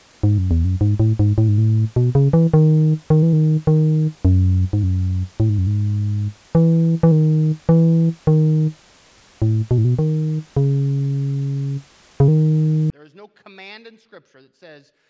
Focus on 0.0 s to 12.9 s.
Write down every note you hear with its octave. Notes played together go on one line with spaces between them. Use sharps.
G#2
F#2
E2
F#2
G#2
A2
G#2
A2
G#2
A2
B2
C#3
E3
D#3
D#3
E3
D#3
D#3
F#2
G#2
F#2
A2
G#2
F#2
G#2
E3
E3
D#3
E3
D#3
A2
B2
A2
B2
D#3
C#3
C#3
D#3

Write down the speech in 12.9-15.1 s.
There is no command in Scripture that says